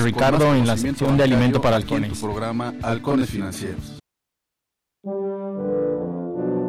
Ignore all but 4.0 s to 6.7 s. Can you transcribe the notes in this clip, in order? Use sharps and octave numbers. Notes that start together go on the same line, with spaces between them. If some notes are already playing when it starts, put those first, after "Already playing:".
G3
A#1 A#2 D3 B4
F2
B2 F3 F#3 D4